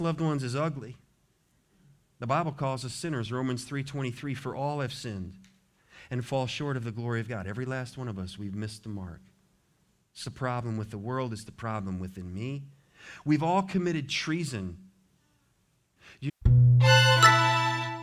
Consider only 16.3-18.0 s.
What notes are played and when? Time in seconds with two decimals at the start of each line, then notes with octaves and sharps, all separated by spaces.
16.45 B2
16.83 C5 A5 F#6
17.23 E4 A5 E6 A6 B6